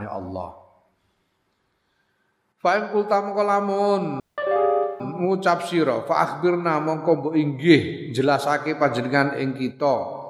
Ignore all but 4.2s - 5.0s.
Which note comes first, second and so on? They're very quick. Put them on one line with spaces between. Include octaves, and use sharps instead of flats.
D5 C#5 G4 F5 G#4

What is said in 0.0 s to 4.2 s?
Allah. Fa'in kulta mongko lamun